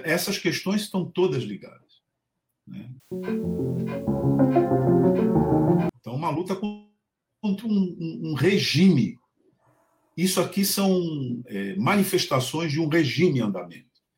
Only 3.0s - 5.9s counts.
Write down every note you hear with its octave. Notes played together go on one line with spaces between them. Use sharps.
F#3
A3
F2
C3
A3
C#4
C#2
C#3
C4
F4
C3
F3
F#3
A3
D#2
D#3
F3